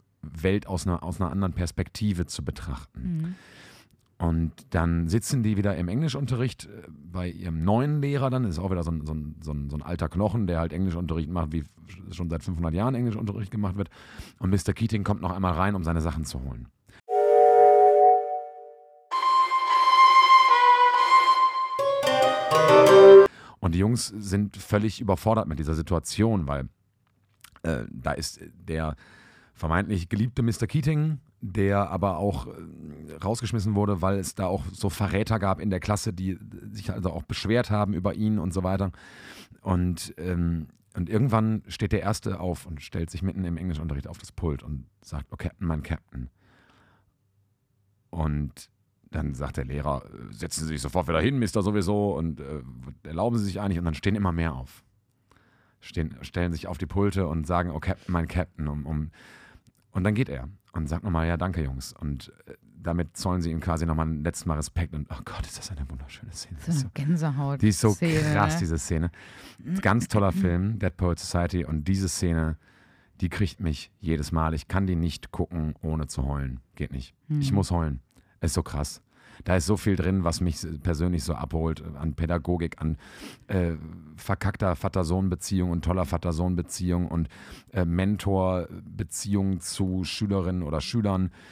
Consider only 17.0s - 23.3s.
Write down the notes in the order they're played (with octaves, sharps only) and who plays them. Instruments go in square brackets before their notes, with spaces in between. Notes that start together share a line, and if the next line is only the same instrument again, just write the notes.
[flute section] G#4 A#4 D5 F#5
[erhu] C6
C6
B4
C6
[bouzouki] C#5
C4 D4
D#5
D#3 B4
C3 D#4 A4 D5
G3 G4 C5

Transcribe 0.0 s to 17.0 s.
Welt aus einer, aus einer anderen Perspektive zu betrachten. Mhm. Und dann sitzen die wieder im Englischunterricht äh, bei ihrem neuen Lehrer, dann ist auch wieder so ein, so, ein, so, ein, so ein alter Knochen, der halt Englischunterricht macht, wie schon seit 500 Jahren Englischunterricht gemacht wird. Und Mr. Keating kommt noch einmal rein, um seine Sachen zu holen.